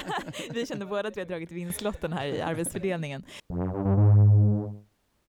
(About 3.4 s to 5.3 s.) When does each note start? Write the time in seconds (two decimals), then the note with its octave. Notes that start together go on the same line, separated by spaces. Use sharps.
3.50 F2
3.61 F#2
3.74 G2
3.85 G2
3.97 G#2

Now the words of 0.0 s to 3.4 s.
vi känner båda att vi har dragit vinstlotten här i arbetsfördelningen.